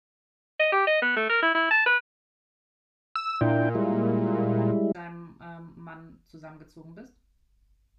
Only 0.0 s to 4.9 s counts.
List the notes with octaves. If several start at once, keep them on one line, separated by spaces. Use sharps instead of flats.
D#5
G4
D#5
B3
A3
A#4
E4
E4
A5
B4
E6
A#2 D4 E4 G5
G3 G#3 E4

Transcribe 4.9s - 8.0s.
deinem ähm, Mann zusammengezogen bist?